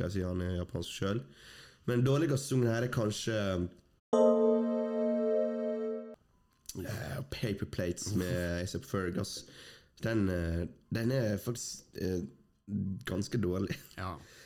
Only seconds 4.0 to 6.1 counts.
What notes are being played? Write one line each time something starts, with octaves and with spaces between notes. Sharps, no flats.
A#3 A4 C5 D#5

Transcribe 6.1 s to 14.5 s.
uh, Paper Plates med ASAP Fergus. Den, uh, den er faktisk uh, ganske dårlig. Ja.